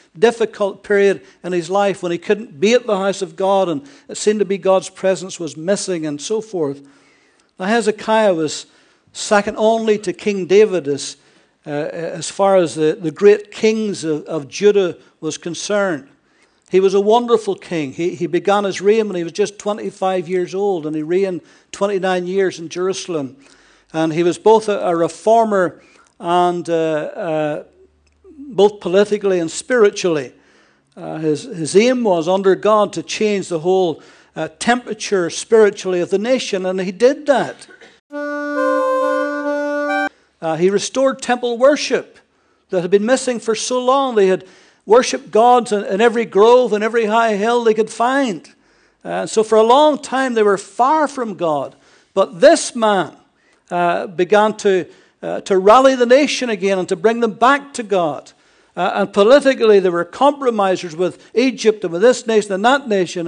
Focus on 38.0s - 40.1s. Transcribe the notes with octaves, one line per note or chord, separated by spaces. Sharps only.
D4
C5
D4
D4
G5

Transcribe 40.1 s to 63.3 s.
Uh, he restored temple worship that had been missing for so long. They had worshipped gods in, in every grove and every high hill they could find. Uh, so for a long time they were far from God. But this man began to uh, to rally the nation again and to bring them back to God. Uh, and politically, they were compromisers with Egypt and with this nation and that nation,